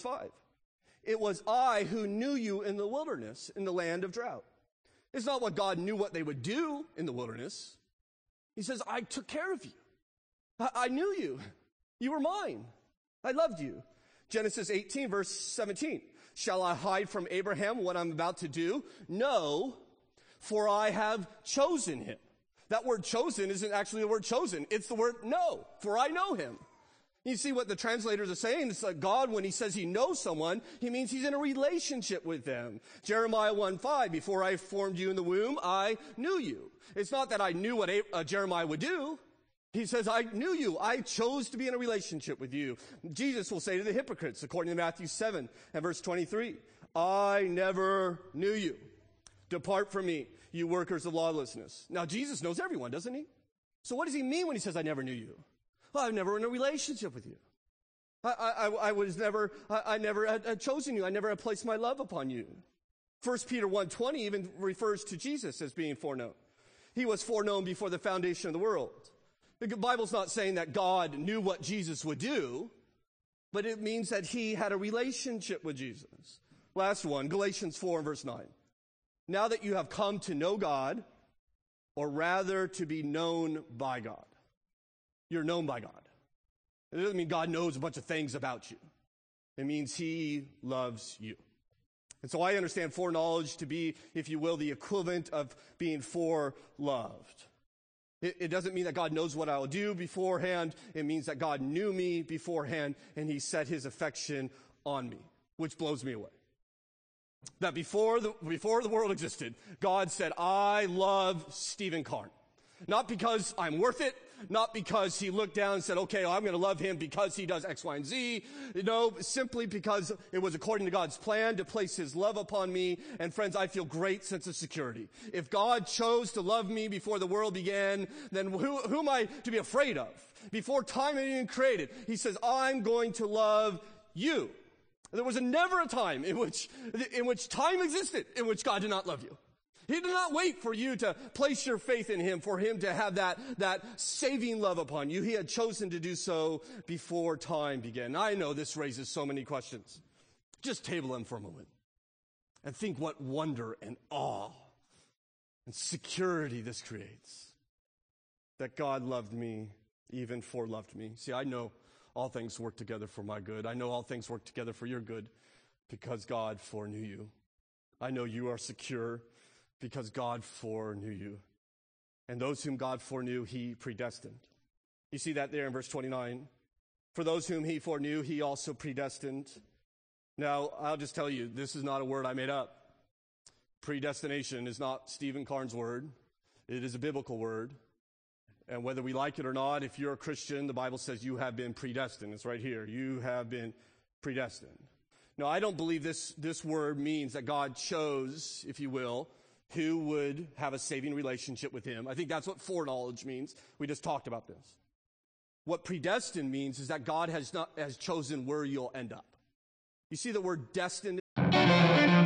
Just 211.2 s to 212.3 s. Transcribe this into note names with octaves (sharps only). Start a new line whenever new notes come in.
C2 F2
D4 F#4
F3 C5
E3 F4
D4
F3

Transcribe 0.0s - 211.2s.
5. It was I who knew you in the wilderness, in the land of drought. It's not what God knew what they would do in the wilderness. He says, I took care of you. I, I knew you. You were mine. I loved you. Genesis 18 verse 17. Shall I hide from Abraham what I'm about to do? No, for I have chosen him. That word chosen isn't actually the word chosen. It's the word no, for I know him. You see what the translators are saying? It's like God, when he says he knows someone, he means he's in a relationship with them. Jeremiah 1 5, before I formed you in the womb, I knew you. It's not that I knew what uh, Jeremiah would do. He says, I knew you. I chose to be in a relationship with you. Jesus will say to the hypocrites, according to Matthew 7 and verse 23, I never knew you. Depart from me, you workers of lawlessness. Now, Jesus knows everyone, doesn't he? So what does he mean when he says, I never knew you? Well, I've never in a relationship with you. I, I, I was never, I, I never had, had, chosen you. I never had placed my love upon you. First Peter 1.20 even refers to Jesus as being foreknown. He was foreknown before the foundation of the world. The Bible's not saying that God knew what Jesus would do, but it means that he had a relationship with Jesus. Last one, Galatians 4 and verse 9. Now that you have come to know God, or rather to be known by God. You're known by God. It doesn't mean God knows a bunch of things about you. It means he loves you. And so I understand foreknowledge to be, if you will, the equivalent of being foreloved. It, it doesn't mean that God knows what I will do beforehand. It means that God knew me beforehand and he set his affection on me, which blows me away. That before the, before the world existed, God said, I love Stephen Karn. Not because I'm worth it, not because he looked down and said, okay, well, I'm going to love him because he does X, Y, and Z. No, simply because it was according to God's plan to place his love upon me. And friends, I feel great sense of security. If God chose to love me before the world began, then who, who am I to be afraid of? Before time had even created, he says, I'm going to love you. There was never a time in which, in which time existed in which God did not love you. He did not wait for you to place your faith in Him, for Him to have that, that saving love upon you. He had chosen to do so before time began. I know this raises so many questions. Just table them for a moment and think what wonder and awe and security this creates. That God loved me, even for loved me. See, I know all things work together for my good. I know all things work together for your good because God foreknew you. I know you are secure because God foreknew you. And those whom God foreknew, he predestined. You see that there in verse 29. For those whom he foreknew, he also predestined. Now, I'll just tell you, this is not a word I made up. Predestination is not Stephen Karn's word. It is a biblical word. And whether we like it or not, if you're a Christian, the Bible says you have been predestined. It's right here. You have been predestined. Now, I don't believe this, this word means that God chose, if you will, who would have a saving relationship with him. I think that's what foreknowledge means. We just talked about this. What predestined means is that God has not, has chosen where you'll end up. You see the word destined